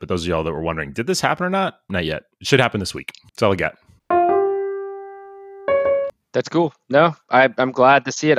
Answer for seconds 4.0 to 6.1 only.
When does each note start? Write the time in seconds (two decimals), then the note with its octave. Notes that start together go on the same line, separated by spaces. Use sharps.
4.10 F4
4.29 G4
5.68 C#5
5.85 C#5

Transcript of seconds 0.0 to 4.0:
But those of y'all that were wondering, did this happen or not? Not yet. It should happen this week. That's all I got.